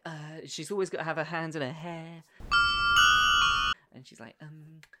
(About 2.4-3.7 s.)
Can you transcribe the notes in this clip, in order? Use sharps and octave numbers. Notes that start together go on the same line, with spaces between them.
D6 F6
D#6 F#6 F#7
C#6 F6